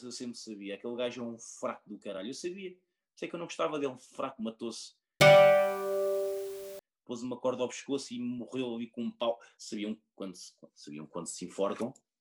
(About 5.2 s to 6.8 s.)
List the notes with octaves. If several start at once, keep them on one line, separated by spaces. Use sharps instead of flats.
G3 G4 F#5